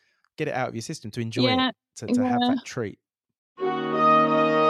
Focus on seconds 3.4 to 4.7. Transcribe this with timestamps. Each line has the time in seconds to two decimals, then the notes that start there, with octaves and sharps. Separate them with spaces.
3.61 D#3 A#3 C#4 F#4
3.96 D#5
4.30 D#5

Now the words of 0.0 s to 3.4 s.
get it out of your system, to enjoy yeah, it, to, to yeah. have that treat